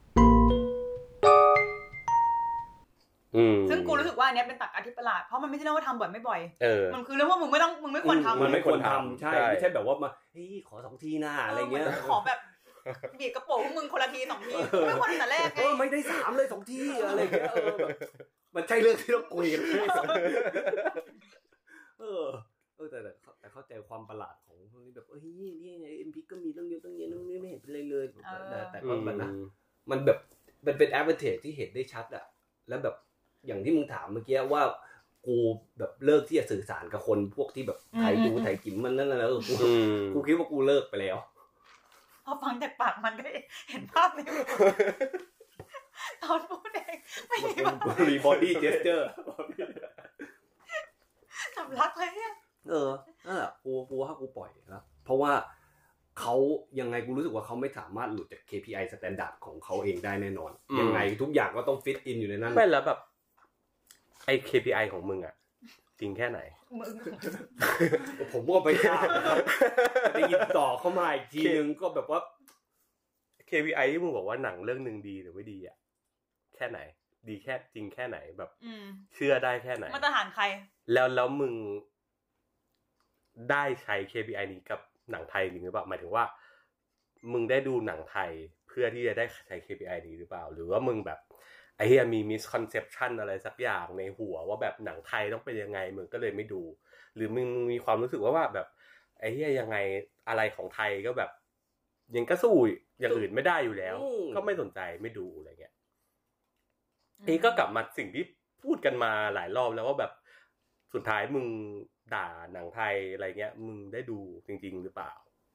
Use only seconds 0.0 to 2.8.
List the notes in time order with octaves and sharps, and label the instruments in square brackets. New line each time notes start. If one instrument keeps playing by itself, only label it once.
[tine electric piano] A1 A#3 B5 C6
B4
G#4 D5 F#5 D6 D#6
C7
A#5